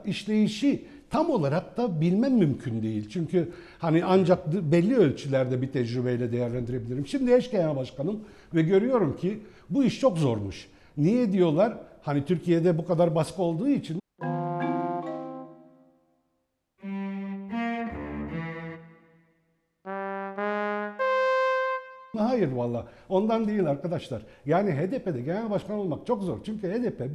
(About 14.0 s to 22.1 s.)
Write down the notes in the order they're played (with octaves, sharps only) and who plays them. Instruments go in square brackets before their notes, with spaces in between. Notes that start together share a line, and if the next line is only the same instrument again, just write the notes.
[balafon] D#3 B3 [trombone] F3
[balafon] B3 C4 E4
[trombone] C4 [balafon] E4 D#5
[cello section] G3
A#3
D2
E3
[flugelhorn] G3
G#3
C5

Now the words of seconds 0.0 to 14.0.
işleyişi tam olarak da bilmem mümkün değil. Çünkü hani ancak belli ölçülerde bir tecrübeyle değerlendirebilirim. Şimdi eş genel başkanım ve görüyorum ki bu iş çok zormuş. Niye diyorlar? Hani Türkiye'de bu kadar baskı olduğu için